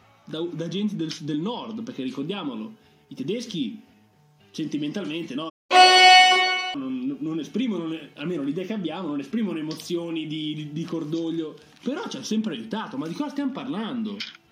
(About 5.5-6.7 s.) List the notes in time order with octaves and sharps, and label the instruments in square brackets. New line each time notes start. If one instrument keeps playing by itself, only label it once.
[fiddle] F#4 F#5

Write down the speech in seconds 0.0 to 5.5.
da, da gente del, del nord, perché ricordiamolo, i tedeschi sentimentalmente no?